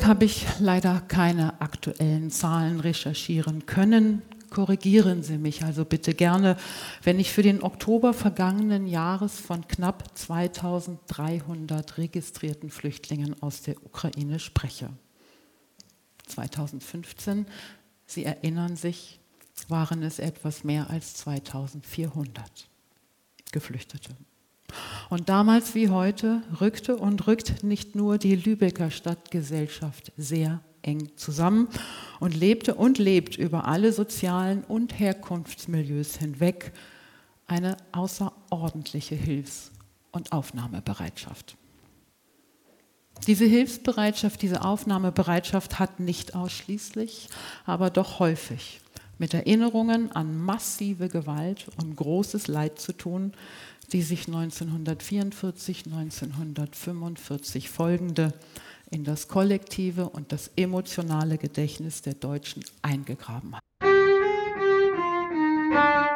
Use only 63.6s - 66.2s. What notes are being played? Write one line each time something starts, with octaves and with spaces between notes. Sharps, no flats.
G4
G#4
G4
F4
D#4
D4